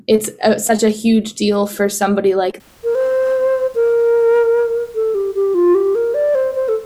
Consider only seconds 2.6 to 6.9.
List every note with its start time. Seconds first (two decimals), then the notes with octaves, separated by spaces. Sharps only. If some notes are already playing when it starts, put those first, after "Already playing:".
2.84 A#4
2.95 C5
3.75 A#4
4.95 A4
5.15 G4
5.35 G4
5.54 F4
5.75 G4
5.95 A#4
6.14 D5
6.35 C5
6.55 C5
6.68 A4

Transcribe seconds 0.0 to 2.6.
it's a, such a huge deal for somebody like